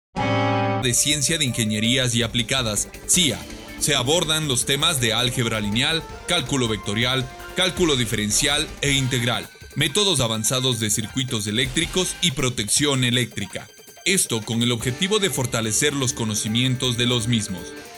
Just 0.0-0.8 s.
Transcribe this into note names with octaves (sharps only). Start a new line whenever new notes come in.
A2 G3 G#3 C4 C#4 G#5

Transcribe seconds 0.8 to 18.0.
de Ciencia de Ingenierías y Aplicadas, CIA. Se abordan los temas de álgebra lineal, cálculo vectorial, cálculo diferencial e integral, métodos avanzados de circuitos eléctricos y protección eléctrica. Esto con el objetivo de fortalecer los conocimientos de los mismos.